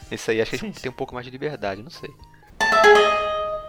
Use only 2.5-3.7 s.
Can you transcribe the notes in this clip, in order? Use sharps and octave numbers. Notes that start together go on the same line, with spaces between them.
A5
E5
G#4
D#5